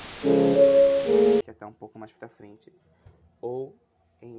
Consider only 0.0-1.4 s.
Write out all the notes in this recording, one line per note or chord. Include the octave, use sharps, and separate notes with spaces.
C#3 F3 G#3 C#4 A4
C#5
E2 A3 A#3 G#4